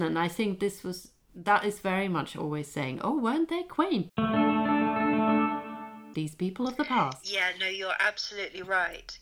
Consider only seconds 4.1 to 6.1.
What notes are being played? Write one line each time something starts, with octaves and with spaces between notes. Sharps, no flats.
A3
D4 A4
A3
D4 A4
A3
D4 A4
A3
D4 A4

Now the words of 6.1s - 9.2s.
these people of the past Yeah, no, you're absolutely right.